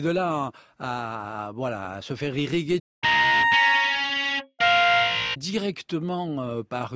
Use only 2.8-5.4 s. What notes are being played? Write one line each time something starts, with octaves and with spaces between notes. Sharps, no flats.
C#2 G#3 A#5
C#4
A#4 C5 F5